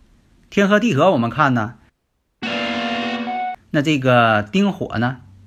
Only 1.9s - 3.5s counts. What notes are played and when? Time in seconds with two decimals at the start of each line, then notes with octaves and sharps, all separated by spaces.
2.43 A#3 B3 F#4 D5 F5
3.27 F#5